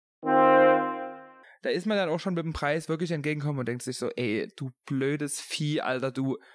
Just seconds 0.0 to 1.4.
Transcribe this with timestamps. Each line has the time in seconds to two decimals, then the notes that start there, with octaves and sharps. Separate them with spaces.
0.23 D#3 C4 F4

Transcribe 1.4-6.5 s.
da ist man dann auch schon mit dem Preis wirklich entgegenkommen und denkt sich so, ey, du blödes Vieh, Alter, du